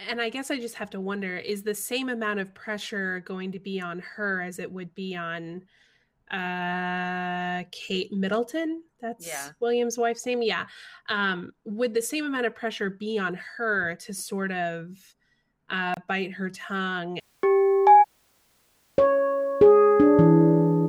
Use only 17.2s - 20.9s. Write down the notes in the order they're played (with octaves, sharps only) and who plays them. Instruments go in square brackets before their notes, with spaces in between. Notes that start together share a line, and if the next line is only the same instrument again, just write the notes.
[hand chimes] G4
G#5
[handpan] C#5
G#4
D4
E3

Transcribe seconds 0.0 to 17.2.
and I guess I just have to wonder is the same amount of pressure going to be on her as it would be on uh Kate Middleton? That's Yeah. William's wife's name. Yeah. Um, would the same amount of pressure be on her to sort of uh, bite her tongue